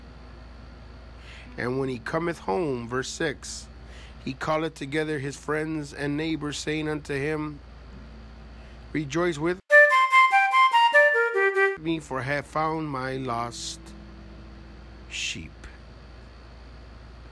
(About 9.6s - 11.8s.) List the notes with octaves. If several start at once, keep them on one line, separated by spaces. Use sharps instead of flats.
D5
C6
C6
G5
C6
A#5
D5
A#4
G4
G4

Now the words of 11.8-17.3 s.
me, for I have found my lost sheep.